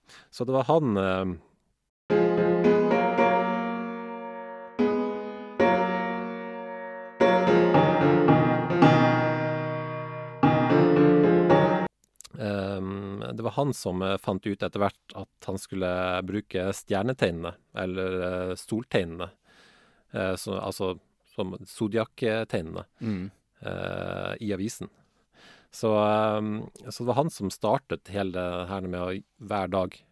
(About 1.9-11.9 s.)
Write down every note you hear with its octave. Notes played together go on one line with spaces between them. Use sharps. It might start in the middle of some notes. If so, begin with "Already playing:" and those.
F3 G#3
F3 G#3
G#3 B3
F#3 A#3
F#3 A#3
G#3 B3
F#3 A#3
F#3 A#3
F3 G#3
D#3 F#3
D3 F3
B2 D#3
F3
B2 D#3
B2 D#3
D3 F3
D3 F3
F3 G#3
D#3 F#3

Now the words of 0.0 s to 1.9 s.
Så det var han eh,